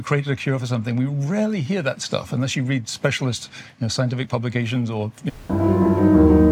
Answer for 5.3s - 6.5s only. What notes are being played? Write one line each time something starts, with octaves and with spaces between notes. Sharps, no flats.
G2 E4
E4
F#3 F4
G2 E4
F#3 D#4
D#2 E4
F#3 D#4